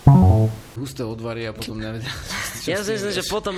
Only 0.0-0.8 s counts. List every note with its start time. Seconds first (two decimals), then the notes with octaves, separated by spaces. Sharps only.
0.07 C#3
0.14 F#3
0.22 F#2
0.30 A2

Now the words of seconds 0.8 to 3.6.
husté odvary a potom nevedia. Ja si myslím, že potom,